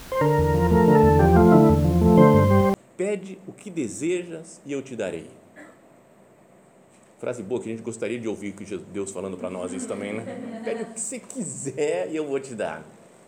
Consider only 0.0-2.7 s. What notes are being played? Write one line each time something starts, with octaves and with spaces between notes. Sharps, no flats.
C5
D3 A#4
E2
F3
A3 A#4
D3
A4
E2
F3 G4
A3 F4
D3 E4
E2
F3
A3
D3 C5
G2
G3